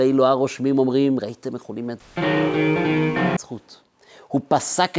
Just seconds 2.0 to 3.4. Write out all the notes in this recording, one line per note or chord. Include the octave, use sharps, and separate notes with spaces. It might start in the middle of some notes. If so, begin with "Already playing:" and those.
F3
D#3 F#3 G#4
D#3 G#4
F3
D#3 B3
C#3 F3 F#3